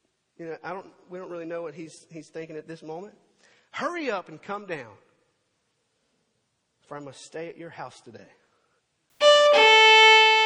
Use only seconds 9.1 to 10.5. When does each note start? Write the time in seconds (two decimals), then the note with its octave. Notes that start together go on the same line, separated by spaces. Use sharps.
9.21 D5
9.53 A4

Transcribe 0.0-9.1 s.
you know, I don't, we don't really know what he's, he's thinking at this moment. Hurry up and come down, for I must stay at your house today.